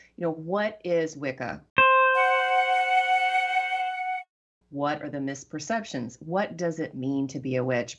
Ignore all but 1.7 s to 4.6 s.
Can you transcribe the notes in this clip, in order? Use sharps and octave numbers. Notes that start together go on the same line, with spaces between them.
C5
F#5